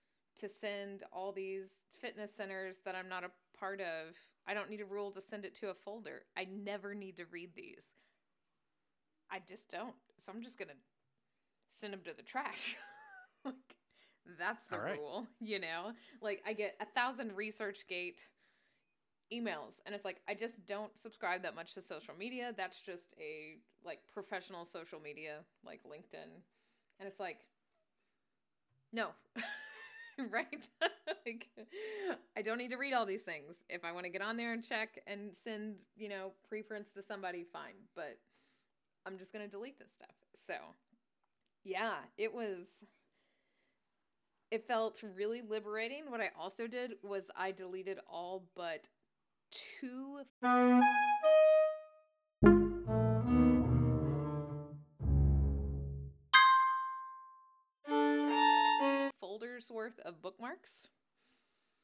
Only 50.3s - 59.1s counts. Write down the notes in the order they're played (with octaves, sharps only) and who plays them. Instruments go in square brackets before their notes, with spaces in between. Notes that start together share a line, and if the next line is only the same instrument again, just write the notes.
[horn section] B3
G#5
D#5
[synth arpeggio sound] G1 G#3 F4
[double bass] A#1 A3
D#2 B3
D#2 B2
D3
[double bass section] F#1 C#2
[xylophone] C6 D#6 G6 G#6 C7
[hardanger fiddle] D4 A4
A5 A#5
C#4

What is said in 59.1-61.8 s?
folders worth of bookmarks.